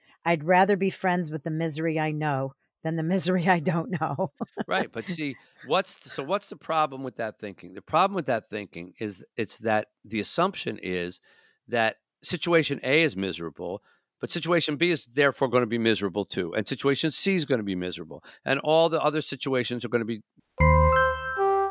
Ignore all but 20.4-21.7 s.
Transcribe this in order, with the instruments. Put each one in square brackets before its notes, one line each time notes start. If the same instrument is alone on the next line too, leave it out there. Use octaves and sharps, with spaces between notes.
[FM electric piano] D#2 B5 C7 [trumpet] C5
[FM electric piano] E6 G6
[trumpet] G4